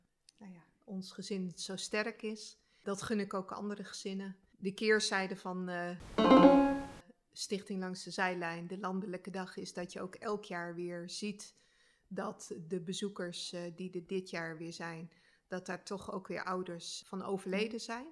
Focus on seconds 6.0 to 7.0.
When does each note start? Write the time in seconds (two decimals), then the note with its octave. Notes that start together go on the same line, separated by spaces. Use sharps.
6.18 A3
6.24 F3
6.30 C4
6.37 F3
6.43 C#4